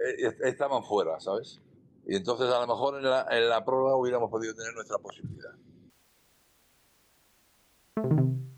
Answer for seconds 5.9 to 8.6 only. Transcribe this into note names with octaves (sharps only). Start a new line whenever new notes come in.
A3
C3
D#3
C3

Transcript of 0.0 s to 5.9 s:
eh, estaban fuera, ¿sabes? Y entonces a lo mejor en la, en la prórroga hubiéramos podido tener nuestra posibilidad.